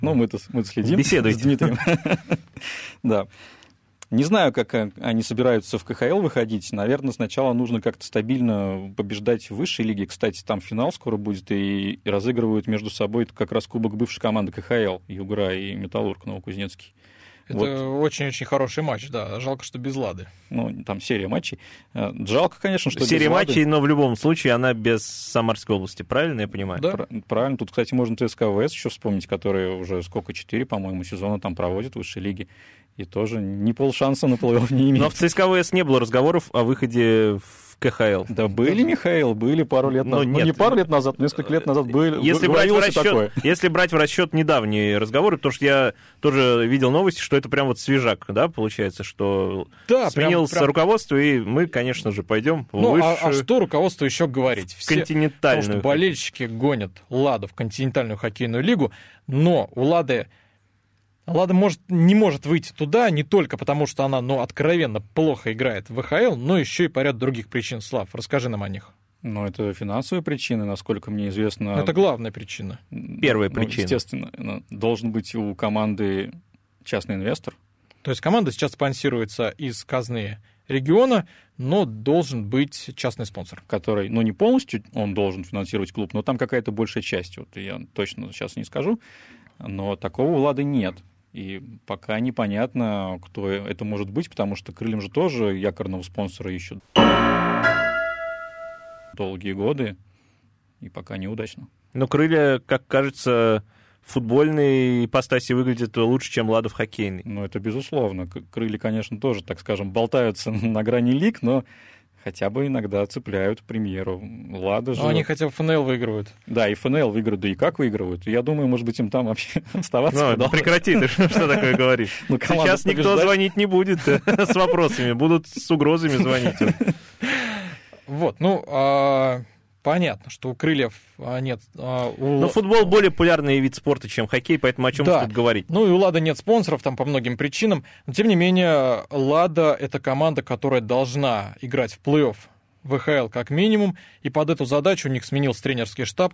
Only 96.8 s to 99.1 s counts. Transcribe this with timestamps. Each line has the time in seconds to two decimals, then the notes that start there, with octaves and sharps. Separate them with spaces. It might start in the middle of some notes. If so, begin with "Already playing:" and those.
96.96 A#1 D4 C#5 F#7
97.63 E5 F6 G#6 B6